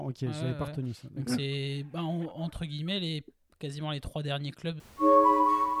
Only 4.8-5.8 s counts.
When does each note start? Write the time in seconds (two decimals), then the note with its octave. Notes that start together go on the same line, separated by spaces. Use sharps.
4.98 D#4 G#4 C#5 C#6
5.22 B5
5.45 C#6